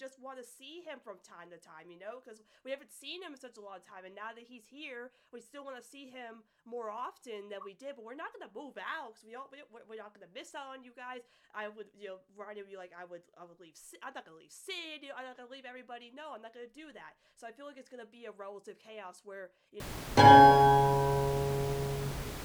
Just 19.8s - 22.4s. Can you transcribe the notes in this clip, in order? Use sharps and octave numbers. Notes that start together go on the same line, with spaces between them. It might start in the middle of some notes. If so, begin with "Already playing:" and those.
C#3 G#5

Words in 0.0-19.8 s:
just want to see him from time to time, you know, because we haven't seen him in such a long time, and now that he's here, we still want to see him more often than we did. But we're not gonna move out because we don't. We're not gonna miss out on you guys guys. I would, you know, Ronnie would be like, I would, I would leave. I'm not gonna leave Sid. You know, I'm not gonna leave everybody. No, I'm not gonna do that. So I feel like it's gonna be a relative chaos where you